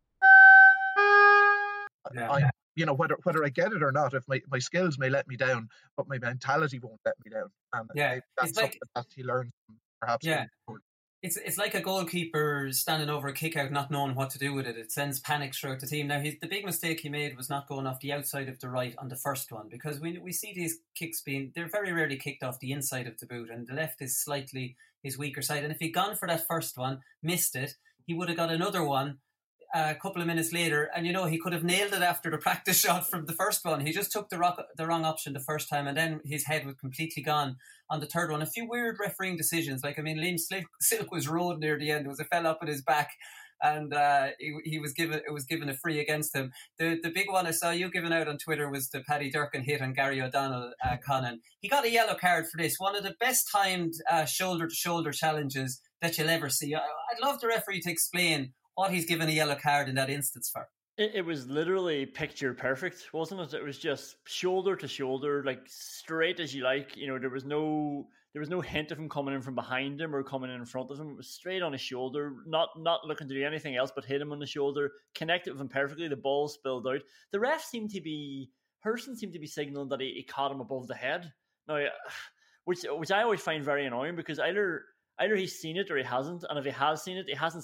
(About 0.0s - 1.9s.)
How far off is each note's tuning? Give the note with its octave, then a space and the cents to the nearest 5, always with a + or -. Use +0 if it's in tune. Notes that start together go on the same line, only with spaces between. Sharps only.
G5 -30
G#4 -25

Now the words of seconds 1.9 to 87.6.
Yeah. I, you know, whether whether I get it or not, if my, my skills may let me down, but my mentality won't let me down. And yeah, that's it's like, that he learns perhaps. Yeah. It's, it's like a goalkeeper standing over a kick out, not knowing what to do with it. It sends panic throughout the team. Now, his, the big mistake he made was not going off the outside of the right on the first one because we, we see these kicks being, they're very rarely kicked off the inside of the boot, and the left is slightly his weaker side. And if he'd gone for that first one, missed it, he would have got another one uh, a couple of minutes later, and you know he could have nailed it after the practice shot from the first one. He just took the rock, the wrong option the first time, and then his head was completely gone on the third one. A few weird refereeing decisions, like I mean, Liam Silke was rolled near the end. It was a fell up on his back, and uh, he, he, was given it was given a free against him. The the big one I saw you giving out on Twitter was the Paddy Durcan hit on Gary O'Donnell. Uh, Conan he got a yellow card for this. One of the best timed shoulder to shoulder challenges that you'll ever see. I'd love the referee to explain what he's given a yellow card in that instance for. It, it, was literally picture perfect, wasn't it? It was just shoulder to shoulder, like straight as you like. You know, there was no there was no hint of him coming in from behind him or coming in front of him. It was straight on his shoulder, not not looking to do anything else but hit him on the shoulder, connected with him perfectly. The ball spilled out. The ref seemed to be Herson seemed to be signaling that he, he caught him above the head. Now, which which I always find very annoying because either either he's seen it or he hasn't, and if he has seen it, he hasn't